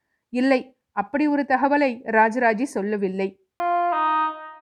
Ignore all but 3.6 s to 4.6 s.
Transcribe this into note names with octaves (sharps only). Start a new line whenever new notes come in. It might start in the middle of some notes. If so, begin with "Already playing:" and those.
Already playing: F4
D#4